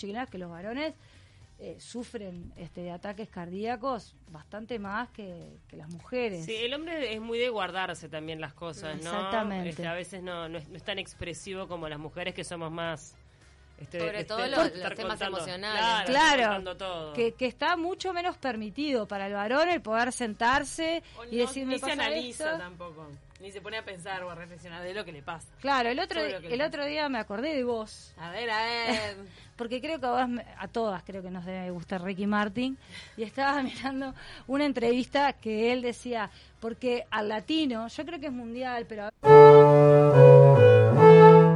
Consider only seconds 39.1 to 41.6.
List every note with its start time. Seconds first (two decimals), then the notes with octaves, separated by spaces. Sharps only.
39.26 D3 A4
40.13 C#3 B4
40.55 A2 B4
40.99 E3 A4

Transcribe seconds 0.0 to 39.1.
chiquinas que los varones eh, sufren este, de ataques cardíacos bastante más que, las mujeres. Sí, el hombre es muy de guardarse también las cosas, ¿no? Exactamente. Este, a veces no, no es, tan expresivo como las mujeres que somos más... Este, Sobre este, todo los, temas emocionales. Claro, Que, que está mucho menos permitido para el varón el poder sentarse y decir, ni se analiza tampoco ni se pone a pensar o a reflexionar de lo que le pasa. Claro, el otro, el otro día me acordé de vos. A ver, a ver. Porque creo que a, vos, a todas creo que nos debe gustar Ricky Martin. Y estaba mirando una entrevista que él decía, porque al latino, yo creo que es mundial, pero a